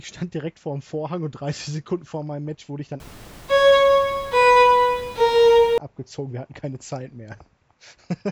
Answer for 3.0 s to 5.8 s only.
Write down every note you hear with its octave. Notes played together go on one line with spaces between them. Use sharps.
C#5
B4
A#4